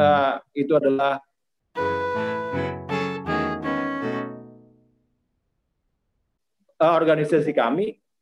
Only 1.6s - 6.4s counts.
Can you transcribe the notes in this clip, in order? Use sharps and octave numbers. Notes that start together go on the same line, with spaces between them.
F#2 C#3 E3 B4
A2 E3 A3 E4
F#2 C#3 F#3 B3 E4
C#3 F#3 C#4 G#4 A4 C#5
E2 D#3 A3 C#4 F#4 G#4
D#3 G#3 B3 C#4
B2 A3 D#4 F#4 A4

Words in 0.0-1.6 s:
uh, itu adalah